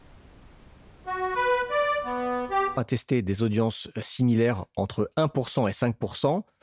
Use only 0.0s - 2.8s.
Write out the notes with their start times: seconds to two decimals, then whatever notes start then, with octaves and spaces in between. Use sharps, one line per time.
1.06 F#4
1.35 B4
1.70 D5
2.05 B3
2.51 G4